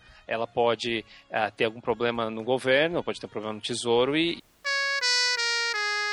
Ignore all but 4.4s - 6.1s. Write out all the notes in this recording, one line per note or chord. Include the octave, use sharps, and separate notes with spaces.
C#5
B4
A#4
G#4